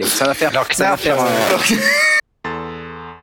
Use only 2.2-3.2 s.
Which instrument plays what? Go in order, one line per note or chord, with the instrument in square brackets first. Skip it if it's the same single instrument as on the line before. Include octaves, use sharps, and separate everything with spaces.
[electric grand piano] E2 A4 C6 A6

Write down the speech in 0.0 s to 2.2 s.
Ça va faire, ça va faire. euh,